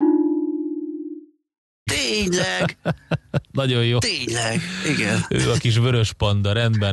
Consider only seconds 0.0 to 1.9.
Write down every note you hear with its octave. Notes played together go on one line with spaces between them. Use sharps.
D4 D#4 F4